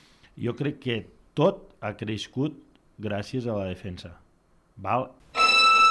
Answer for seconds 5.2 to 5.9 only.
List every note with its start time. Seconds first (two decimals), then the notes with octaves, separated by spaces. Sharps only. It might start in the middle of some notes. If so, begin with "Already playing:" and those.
5.38 E6